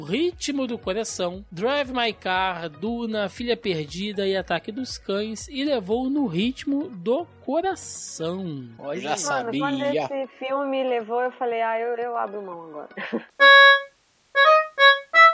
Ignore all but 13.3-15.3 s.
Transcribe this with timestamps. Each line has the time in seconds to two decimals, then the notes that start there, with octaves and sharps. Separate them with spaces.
13.41 C#5
14.36 C#5
14.45 D#5
14.79 C#5
15.14 E5